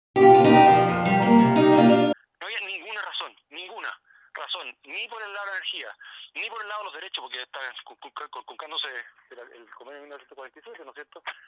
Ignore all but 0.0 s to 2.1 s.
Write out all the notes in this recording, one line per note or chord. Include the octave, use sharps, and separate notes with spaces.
G4
D3 F4
D2 F4
D#4 G4
D3 D#4
F3 F4
F2
G3
A#3
C3
G3 D#4
A#3
F4
D4 F4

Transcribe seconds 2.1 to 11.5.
No había ninguna razón, ninguna razón, ni por el lado de la energía, ni por el lado de los derechos, porque está conculcándose el, el convenio de 1947, ¿no es cierto?